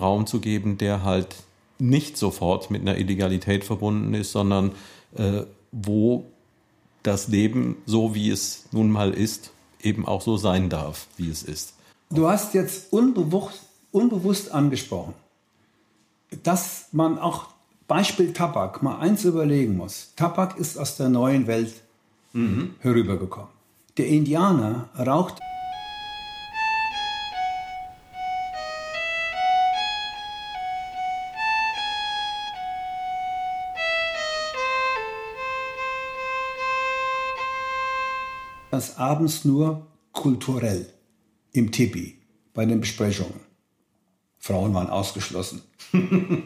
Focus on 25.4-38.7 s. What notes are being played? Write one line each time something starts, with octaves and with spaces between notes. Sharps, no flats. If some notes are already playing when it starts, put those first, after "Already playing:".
Already playing: F#5
G#5
A5
G#5
F#5
F#5
D#5
E5
F#5
G#5
G#5
F#5
F#5
A5
G#5
F#5
E5
D#5
C5
A4
C5
C5
C5
C5
C5